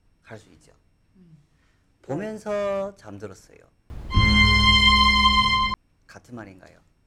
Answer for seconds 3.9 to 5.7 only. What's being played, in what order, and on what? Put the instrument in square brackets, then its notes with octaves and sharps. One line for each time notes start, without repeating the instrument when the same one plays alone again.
[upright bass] C2 G#2 [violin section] C6